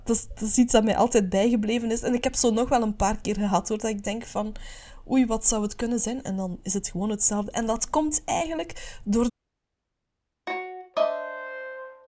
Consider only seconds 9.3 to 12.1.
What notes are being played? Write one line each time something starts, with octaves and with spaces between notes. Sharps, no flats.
F#4 C#5
D4 C5 D#5 E5